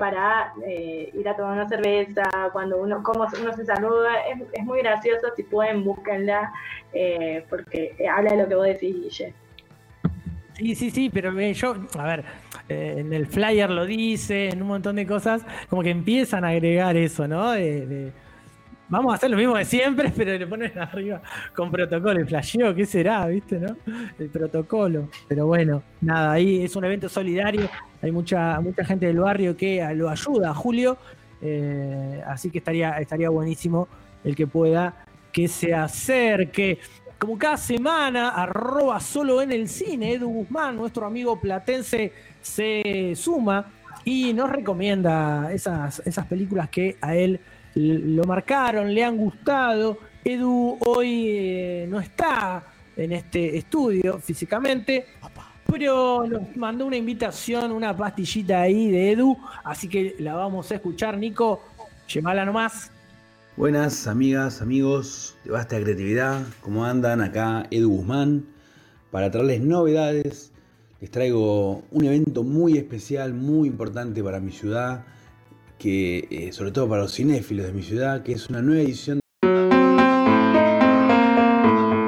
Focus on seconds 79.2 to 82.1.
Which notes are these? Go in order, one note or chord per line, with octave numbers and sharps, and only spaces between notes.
F#3
C4
C4
A2
D#4
C4
A#3
A#3
A2
A2